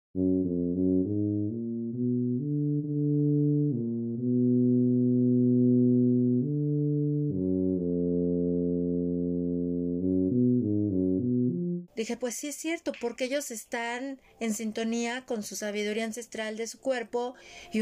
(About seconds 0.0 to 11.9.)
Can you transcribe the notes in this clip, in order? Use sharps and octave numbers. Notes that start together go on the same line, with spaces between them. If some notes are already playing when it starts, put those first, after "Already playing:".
F#2
F2
F#2
G#2
A#2
B2
D3
D3
A#2
B2
D3
F#2
F2
F#2
B2
G#2
F#2
B2
F3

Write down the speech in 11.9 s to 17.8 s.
Dije, pues sí es cierto, porque ellos están en sintonía con su sabiduría ancestral de su cuerpo y